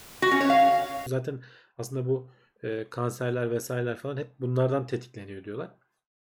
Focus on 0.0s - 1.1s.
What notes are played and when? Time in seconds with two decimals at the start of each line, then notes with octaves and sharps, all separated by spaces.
0.22 F#4
0.31 C#4
0.41 C#5
0.50 F5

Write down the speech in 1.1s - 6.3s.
Zaten aslında bu e, kanserler vesaireler falan hep bunlardan tetikleniyor diyorlar.